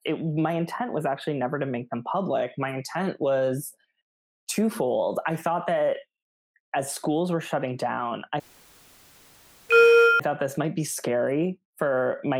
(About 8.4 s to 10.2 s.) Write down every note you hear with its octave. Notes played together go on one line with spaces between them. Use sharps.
A#4 F6 D#7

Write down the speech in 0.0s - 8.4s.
it, my intent was actually never to make them public. My intent was twofold i thought that as schools were shutting down i